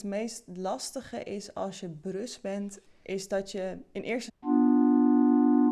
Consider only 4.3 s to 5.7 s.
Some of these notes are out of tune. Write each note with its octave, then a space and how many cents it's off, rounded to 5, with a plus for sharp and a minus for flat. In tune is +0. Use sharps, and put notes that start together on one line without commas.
B3 -5 D4 +0 F4 -5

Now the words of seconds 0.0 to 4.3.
meest lastige is als je brus bent, is dat je in eerste